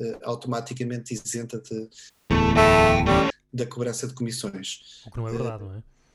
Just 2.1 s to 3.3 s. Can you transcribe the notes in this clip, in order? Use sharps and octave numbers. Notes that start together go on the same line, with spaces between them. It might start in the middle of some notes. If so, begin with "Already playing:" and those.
D1 E2 A3
A3 G5 A5
G3 A3 C#4